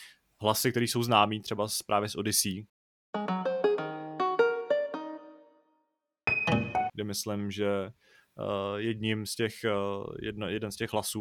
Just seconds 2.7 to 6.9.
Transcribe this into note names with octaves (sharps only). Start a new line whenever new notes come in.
G#3
F#3
C5
G#4
D#3
F#4
A#4
D5
D#4
D#7
A#2 E3
F#5